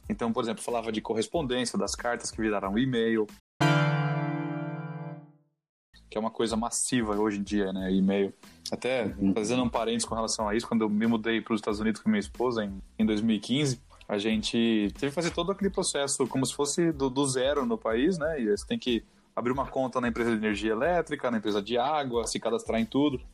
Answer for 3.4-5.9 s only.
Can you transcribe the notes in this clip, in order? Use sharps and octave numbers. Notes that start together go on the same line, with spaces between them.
D3 E3 F5 B5 G6 D7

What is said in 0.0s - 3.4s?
Então, por exemplo, falava de correspondência, das cartas que viraram e-mail,